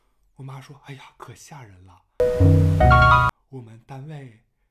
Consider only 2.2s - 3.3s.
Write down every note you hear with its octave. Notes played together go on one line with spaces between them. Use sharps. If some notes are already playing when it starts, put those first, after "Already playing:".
Already playing: B4 D#5
F#2 D#3
C#2 B2 D#5 F#5
C#6 F6
C#6 F6
B5 D#6